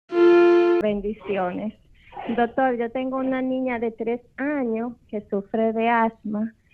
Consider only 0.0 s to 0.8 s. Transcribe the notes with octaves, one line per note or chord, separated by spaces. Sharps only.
F4 A4